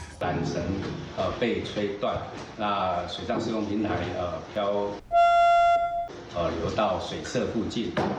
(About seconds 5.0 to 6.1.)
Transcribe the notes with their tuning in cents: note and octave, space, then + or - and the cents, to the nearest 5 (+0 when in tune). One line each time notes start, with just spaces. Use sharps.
F5 -25